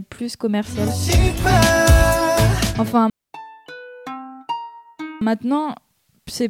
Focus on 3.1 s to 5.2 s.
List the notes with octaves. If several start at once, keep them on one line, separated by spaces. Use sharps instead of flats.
A5
B4
C4
A#5
D#4